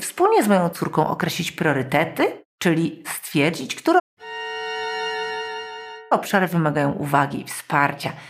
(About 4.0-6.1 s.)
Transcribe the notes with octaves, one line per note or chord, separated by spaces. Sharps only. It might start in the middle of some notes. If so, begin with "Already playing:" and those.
A4 F#5 A#5 F6